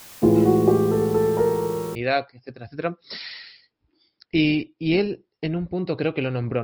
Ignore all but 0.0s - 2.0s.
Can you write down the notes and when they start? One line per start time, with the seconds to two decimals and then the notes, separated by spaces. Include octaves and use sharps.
0.22 A2 E3 G#3 F4
0.45 F#4
0.68 G4
0.91 A4
1.14 A4
1.37 A#4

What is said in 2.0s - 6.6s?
Irak, etcétera, etcétera. Y, él en un punto creo que lo nombró,